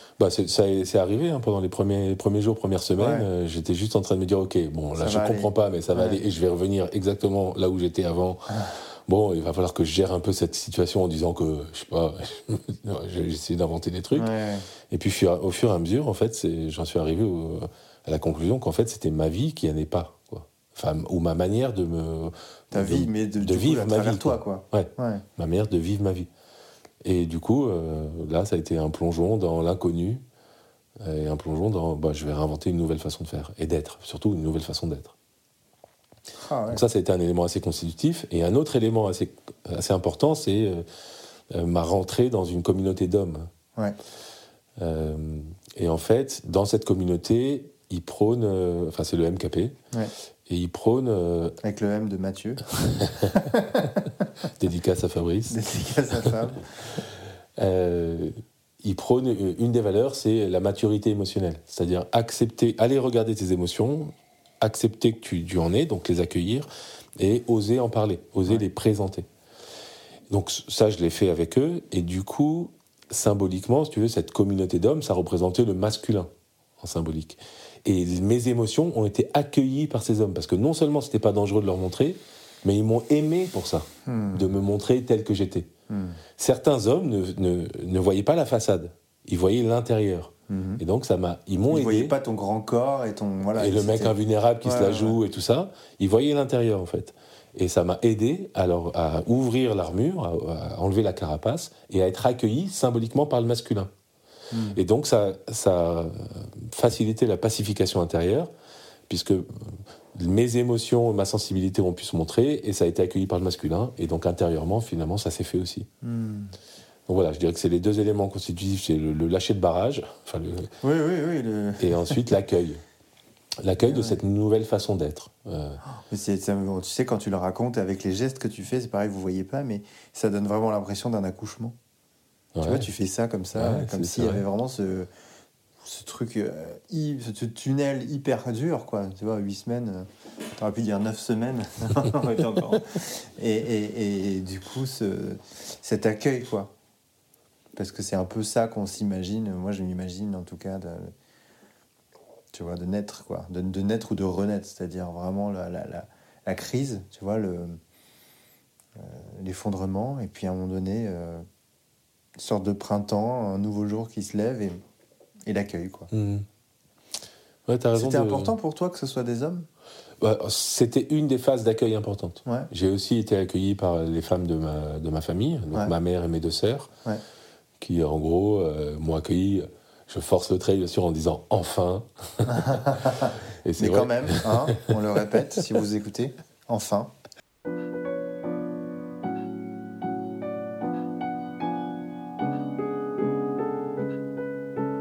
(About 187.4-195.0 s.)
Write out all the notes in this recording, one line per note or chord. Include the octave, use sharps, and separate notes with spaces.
F3 B3 D4 B4
B4
C#5
F3 B3 D4 D5
A2 F#3 C#4 F#5
A2 F#3 C#4 F#5
D5
F3 B3 D4 F#5
F#5
F3 B3 D4 G#5
C#3 G#3 B3 D4 F#5
G#4
C#3 G#3 B3 D4 G#4
A4
C#3 G#3 C#4 B4
B4
C#3 G#3 C#4 A4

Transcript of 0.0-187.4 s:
Bah, c'est, ça- c'est arrivé hein, pendant les premiers, premiers jours, premières semaines. Ouais. euh, j'étais juste en train de me dire, ok, bon, là Ça je comprends aller. pas, mais ça va Ouais. aller et je vais revenir exactement là où j'étais avant. Bon, il va falloir que je gère un peu cette situation en disant que, je sais pas, j'ai essayé d'inventer des trucs. Ouais. Et puis au fur et à mesure, en fait, j'en suis arrivé au- à la conclusion qu'en fait, c'était ma vie qui n'allait pas. Enfin, ou ma manière de me. Ta de- vie, mais de, de du coup, vivre ma vie, toi, quoi. Ouais. Ouais. ma manière de vivre ma vie. Et du coup, euh, là, ça a été un plongeon dans l'inconnu et un plongeon dans, bah, je vais réinventer une nouvelle façon de faire et d'être, surtout une nouvelle façon d'être. Ah ouais. Donc ça, ça a été un élément assez constitutif. Et un autre élément assez, assez important, c'est euh, euh, ma rentrée dans une communauté d'hommes. Ouais. Euh, et en fait, dans cette communauté, ils prônent, euh, enfin c'est le MKP, Ouais. et ils prônent, euh, Avec le M de Mathieu, dédicace à Fabrice, dédicace à femme. Euh, il prône euh, une des valeurs, c'est la maturité émotionnelle. C'est-à-dire accepter, aller regarder tes émotions, accepter que tu, tu en es, donc les accueillir, et oser en parler, oser Ouais. les présenter. Donc ça, je l'ai fait avec eux, et du coup, symboliquement, si tu veux, cette communauté d'hommes, ça représentait le masculin en symbolique. Et mes émotions ont été accueillies par ces hommes, parce que non seulement c'était pas dangereux de leur montrer, mais ils m'ont aimé pour ça, Hmm. de me montrer tel que j'étais. Hmm. Certains hommes ne, ne, ne voyaient pas la façade, ils voyaient l'intérieur. Mhm. Et donc ça m'a, ils m'ont Ils aidé. voyaient pas ton grand corps et ton voilà. et le mec invulnérable qui se la ouais, joue et tout ça, ils voyaient l'intérieur en fait. Et ça m'a aidé à, leur- à ouvrir l'armure, à, à enlever la carapace et à être accueilli symboliquement par le masculin. Et donc ça, ça a facilité la pacification intérieure, puisque mes émotions, ma sensibilité ont pu se montrer et ça a été accueilli par le masculin. Et donc intérieurement, finalement, ça s'est fait aussi. Donc voilà, je dirais que c'est les deux éléments constitutifs, c'est le, le lâcher de barrage, enfin le- Oui, oui, oui. Le... et ensuite l'accueil. L'accueil de Ouais. cette nouvelle façon d'être. Euh, tu sais, quand tu le racontes avec les gestes que tu fais, c'est pareil, vous voyez pas, mais ça donne vraiment l'impression d'un accouchement. Ouais. Tu vois, tu fais ça comme ça, Ouais, comme s'il y avait vrai. vraiment ce, ce truc, euh, ce tunnel hyper dur, quoi. Tu vois, 8 semaines, euh, t'aurais pu dire 9 semaines. Et, et, et du coup, ce, cet accueil, quoi. Parce que c'est un peu ça qu'on s'imagine, moi je m'imagine en tout cas, de, tu vois, de naître, quoi. De, de naître ou de renaître, c'est-à-dire vraiment la, la, la, la crise, tu vois, le, euh, l'effondrement, et puis à un moment donné, euh, sorte de printemps, un nouveau jour qui se lève et, et l'accueil, quoi. Ouais, raison. C'était de- important pour toi que ce soit des hommes? Ouais, C'était une des phases d'accueil importantes. Ouais. J'ai aussi été accueilli par les femmes de ma, de ma famille, donc Ouais. ma mère et mes deux sœurs, qui en gros euh, m'ont accueilli. Je force le trait bien sûr en disant enfin. et Mais vrai, quand même, hein, on le répète, si vous écoutez, enfin,